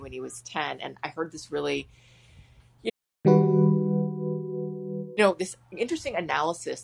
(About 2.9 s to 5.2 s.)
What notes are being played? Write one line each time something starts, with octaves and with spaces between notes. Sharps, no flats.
D#3 G3 F#4 B4